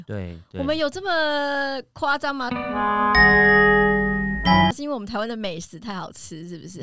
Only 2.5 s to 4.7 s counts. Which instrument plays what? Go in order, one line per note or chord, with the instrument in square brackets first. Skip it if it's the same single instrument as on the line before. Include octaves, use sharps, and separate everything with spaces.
[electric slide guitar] B3 D5
[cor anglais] G#3
[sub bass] G#1 [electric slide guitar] G3 F#5 [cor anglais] G#4 [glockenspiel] A#6
[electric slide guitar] F#2 D#3 F3 [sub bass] F#3 [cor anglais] E4 [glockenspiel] G#5 B6 G7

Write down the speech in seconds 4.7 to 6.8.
是因为我们台湾的美食太好吃，是不是？